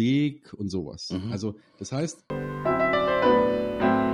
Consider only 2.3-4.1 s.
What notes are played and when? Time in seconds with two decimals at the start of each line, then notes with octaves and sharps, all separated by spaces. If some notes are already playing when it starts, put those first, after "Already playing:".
Already playing: D3 G3 B3 C5
2.64 F#2 F#3 C4 E4 E5
2.80 E5
2.93 D5
3.08 C5
3.22 A2 F#3 B3 D4 B4
3.80 A2 F#3 C4 E4